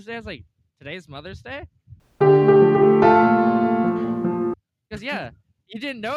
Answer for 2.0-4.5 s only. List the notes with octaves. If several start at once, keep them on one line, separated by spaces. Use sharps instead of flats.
D3 G4
A3
G4
F3
G4
A3
A3 F4 A4
A#2
A#2
A3
F3
A#2
F3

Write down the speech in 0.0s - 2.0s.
Day? I was like, Today's Mother's Day?